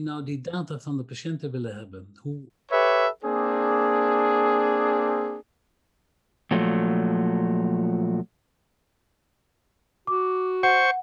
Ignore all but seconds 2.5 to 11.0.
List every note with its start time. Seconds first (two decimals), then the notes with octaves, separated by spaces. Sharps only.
2.71 G4 A4 B4 C#5 E5
3.24 A#3 C4 D4 G#4
6.51 A#2 F3 F#3 A3
10.07 F#4 D6
10.63 C5 F#5 C#6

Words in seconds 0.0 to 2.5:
nou die data van de patiënten willen hebben, hoe,